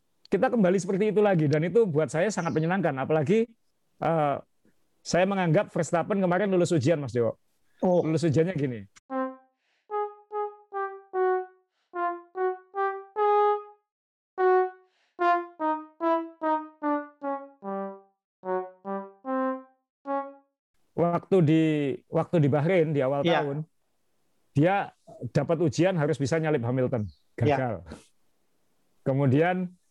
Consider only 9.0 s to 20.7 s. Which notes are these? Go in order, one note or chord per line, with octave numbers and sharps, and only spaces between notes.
C4
G#4
G#4
G4
F#4
F4
F#4
G4
G#4
F#4
F4
D#4
E4
D#4
D4
C#4
G3
F#3
G3
C4
C#4